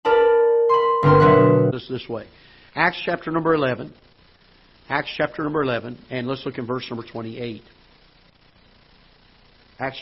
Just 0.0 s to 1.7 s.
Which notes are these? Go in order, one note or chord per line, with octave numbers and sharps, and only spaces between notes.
A#4 D5 A5 B5
B5 C6
G1 C4 A#4 C6
B2 F#3 E5 F#5 F#6